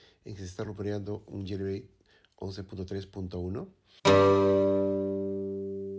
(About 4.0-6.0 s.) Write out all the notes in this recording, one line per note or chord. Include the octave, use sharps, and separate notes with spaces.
G2 G3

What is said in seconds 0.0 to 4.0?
en que se está rumoreando un jailbreak 11.3.1.